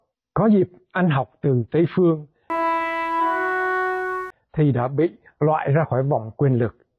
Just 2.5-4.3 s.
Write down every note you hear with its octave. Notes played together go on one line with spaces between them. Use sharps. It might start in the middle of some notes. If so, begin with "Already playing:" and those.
Already playing: E4
F#4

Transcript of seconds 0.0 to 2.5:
có dịp ăn học từ Tây Phương